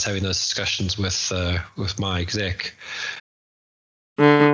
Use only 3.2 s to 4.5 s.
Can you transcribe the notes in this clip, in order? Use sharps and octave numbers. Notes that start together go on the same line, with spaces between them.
D3